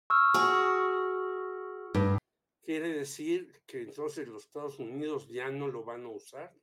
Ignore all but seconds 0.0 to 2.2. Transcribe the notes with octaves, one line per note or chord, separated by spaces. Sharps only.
C#6 E6 F6
F#4 G#4
G2